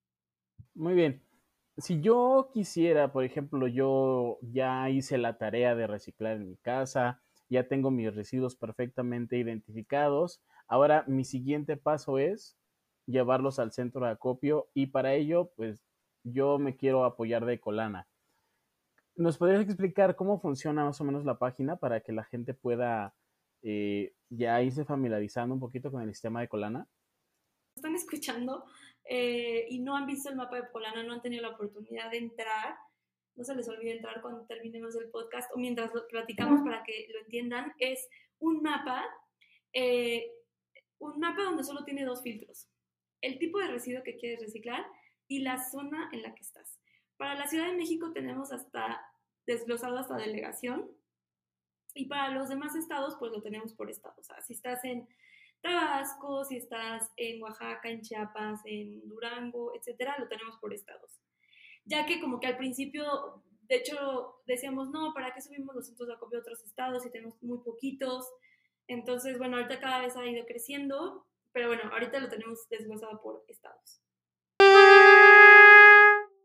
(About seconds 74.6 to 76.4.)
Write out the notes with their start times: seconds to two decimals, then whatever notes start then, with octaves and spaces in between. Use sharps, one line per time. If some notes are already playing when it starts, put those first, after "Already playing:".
Already playing: G4
74.75 G#4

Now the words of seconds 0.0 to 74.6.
Muy bien si yo quisiera, por ejemplo, yo ya hice la tarea de reciclar en mi casa, ya tengo mis residuos perfectamente identificados, ahora mi siguiente paso es llevarlos al centro de acopio y para ello, pues yo me quiero apoyar de Colana. ¿Nos podrías explicar cómo funciona más o menos la página para que la gente pueda eh, ya irse familiarizando un poquito con el sistema de Colana? Están escuchando, eh, y no han visto el mapa de Polana, no han tenido la oportunidad de entrar, no se les olvide entrar cuando terminemos el podcast o mientras lo platicamos para que lo entiendan, es un mapa, eh, un mapa donde solo tiene dos filtros, el tipo de residuo que quieres reciclar y la zona en la que estás. Para la Ciudad de México tenemos hasta desglosado hasta delegación y para los demás estados pues lo tenemos por estado. O sea, si estás en Tabasco, si estás en Oaxaca, en Chiapas, en Durango, etcétera, lo tenemos por estados. Ya que como que al principio, de hecho, decíamos, no, ¿para qué subimos los centros de acopio a otros estados si tenemos muy poquitos? Entonces, bueno, ahorita cada vez ha ido creciendo, pero bueno, ahorita lo tenemos desglosado por estados.